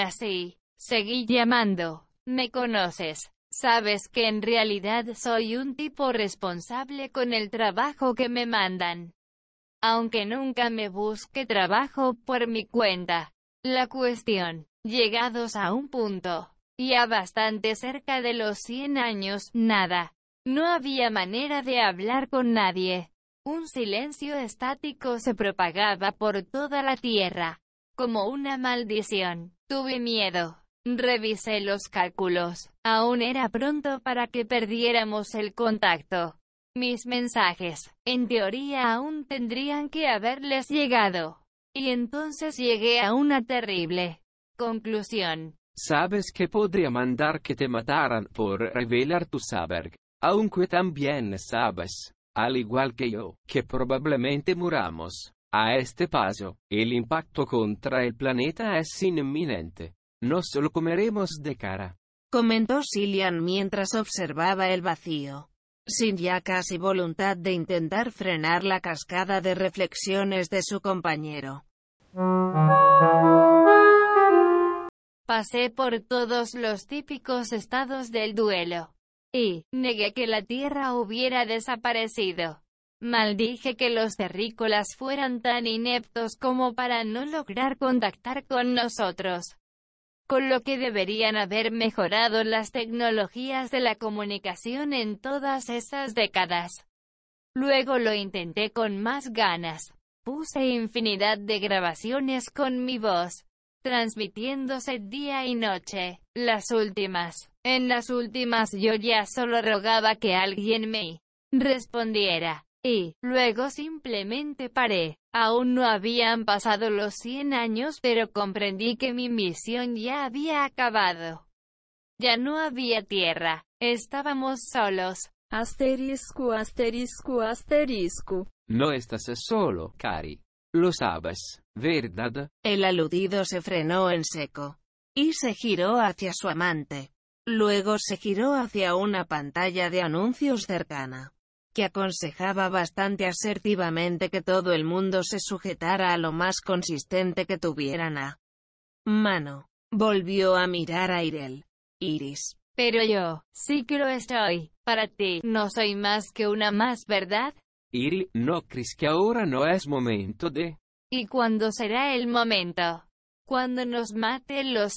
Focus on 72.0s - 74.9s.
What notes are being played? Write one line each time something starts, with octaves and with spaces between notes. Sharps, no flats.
F#3
D#3
C#5
E3
E4
G#4
G4
F4